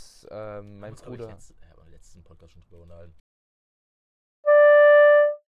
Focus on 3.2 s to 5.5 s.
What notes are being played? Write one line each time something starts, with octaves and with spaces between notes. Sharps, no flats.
D5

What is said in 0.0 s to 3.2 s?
ist ähm, mein ich, Bruder. Letzt, ja, aber letzten Podcast schon drüber unterhalten.